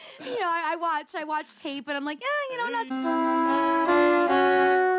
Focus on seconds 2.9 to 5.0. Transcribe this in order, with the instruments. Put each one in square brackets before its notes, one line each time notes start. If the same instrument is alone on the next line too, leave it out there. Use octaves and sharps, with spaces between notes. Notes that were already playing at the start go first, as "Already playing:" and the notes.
Already playing: [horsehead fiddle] C4
[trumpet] E4
[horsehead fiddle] C#4
[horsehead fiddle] D4 [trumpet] F4
[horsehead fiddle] C#4 [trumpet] F#4